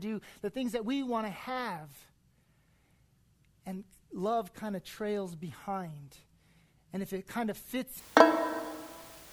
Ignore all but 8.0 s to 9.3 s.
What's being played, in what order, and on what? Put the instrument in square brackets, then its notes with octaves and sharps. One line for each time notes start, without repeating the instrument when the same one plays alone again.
[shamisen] D#4 E4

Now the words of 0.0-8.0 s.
do, the things that we want to have. And love kind of trails behind. And if it kind of fits